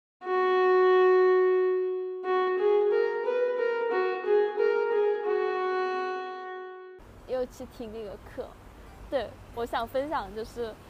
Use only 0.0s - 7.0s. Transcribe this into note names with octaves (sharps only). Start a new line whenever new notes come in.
F#4
F#4
G#4
A#4
B4
A#4
F#4
G#4
A#4
G#4
F#4